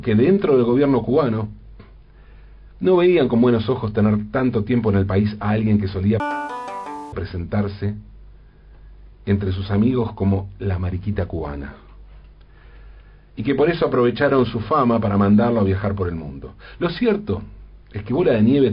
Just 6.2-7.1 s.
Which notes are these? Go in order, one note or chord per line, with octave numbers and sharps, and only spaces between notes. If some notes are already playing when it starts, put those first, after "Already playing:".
Already playing: D4
C#3
B3
G3
D3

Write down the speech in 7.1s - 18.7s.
presentarse entre sus amigos como la mariquita cubana y que por eso aprovecharon su fama para mandarlo a viajar por el mundo. Lo cierto es que Bola de Nieve